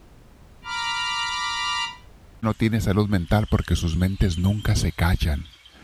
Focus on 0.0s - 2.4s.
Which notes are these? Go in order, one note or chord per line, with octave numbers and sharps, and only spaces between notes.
A#5 B5 D6 F6